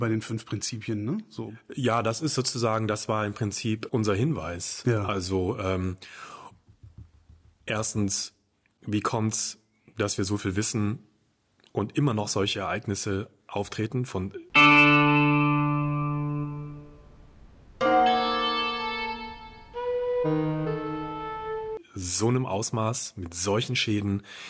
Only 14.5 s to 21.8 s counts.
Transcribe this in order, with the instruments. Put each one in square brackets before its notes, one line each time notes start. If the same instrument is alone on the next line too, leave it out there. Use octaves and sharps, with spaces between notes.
[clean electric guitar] D3 D4 A4
[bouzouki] A#3 F#5 [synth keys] D#4 C5
[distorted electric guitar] A4 [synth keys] G#6
[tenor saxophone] B4
D#3
A4